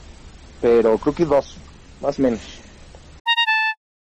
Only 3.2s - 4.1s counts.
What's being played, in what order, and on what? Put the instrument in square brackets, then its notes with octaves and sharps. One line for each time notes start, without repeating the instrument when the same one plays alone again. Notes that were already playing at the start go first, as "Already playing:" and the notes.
[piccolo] A#5
A#5
A5